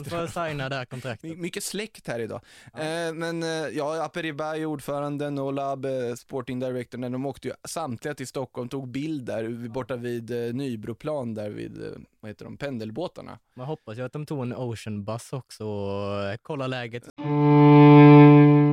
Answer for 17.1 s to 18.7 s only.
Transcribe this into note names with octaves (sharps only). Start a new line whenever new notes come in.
D3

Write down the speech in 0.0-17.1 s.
för att signa det här kontraktet. My- Mycket släkt här idag. Eh, men eh, ja, Aperibay, ordföranden och Lab, eh, sporting director, när de åkte ju samtliga till Stockholm, tog bild där vid- borta vid eh, Nybroplan där vid, eh, vad heter de, pendelbåtarna. Man hoppas ju att de tog en Ocean Bus också och eh, kolla läget i